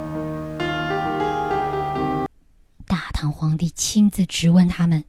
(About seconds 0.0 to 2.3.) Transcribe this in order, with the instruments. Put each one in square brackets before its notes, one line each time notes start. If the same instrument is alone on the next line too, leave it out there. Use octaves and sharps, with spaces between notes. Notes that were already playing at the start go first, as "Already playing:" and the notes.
Already playing: [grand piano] D#2 D#4
D#3
D#2 F4
G4
D#3
G#4
D2 G4
G4
C3 D#3 G4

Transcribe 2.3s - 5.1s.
大唐皇帝亲自质问他们：“